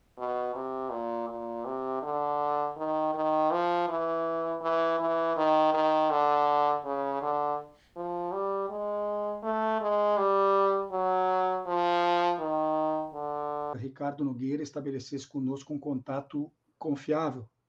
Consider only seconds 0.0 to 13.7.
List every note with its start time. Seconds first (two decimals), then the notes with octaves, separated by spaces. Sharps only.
0.18 B2
0.55 C3
0.91 A#2
1.29 A#2
1.65 C3
2.02 D3
2.77 D#3
3.14 D#3
3.51 F3
3.88 E3
4.61 E3
5.00 E3
5.37 D#3
5.74 D#3
6.10 D3
6.85 C#3
7.21 D3
7.96 F3
8.32 G3
8.69 G#3
9.43 A3
9.81 G#3
10.17 G3
10.92 F#3
11.66 F3
12.39 D#3
13.14 D3